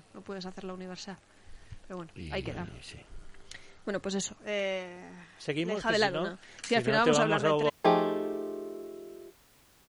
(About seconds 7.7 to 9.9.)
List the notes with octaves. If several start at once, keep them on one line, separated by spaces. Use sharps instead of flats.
F3 A3 D#4 G4 G#4